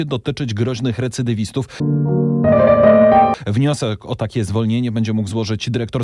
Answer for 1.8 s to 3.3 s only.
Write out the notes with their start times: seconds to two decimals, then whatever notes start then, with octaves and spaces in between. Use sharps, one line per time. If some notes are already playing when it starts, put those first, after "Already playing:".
Already playing: D3 F#3 A#3
2.05 F#3 A#3
2.44 A2 D#5
2.52 D5
2.59 C5
2.67 D5
2.83 A3 D#5
3.12 G5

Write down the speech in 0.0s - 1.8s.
dotyczyć groźnych recydywistów.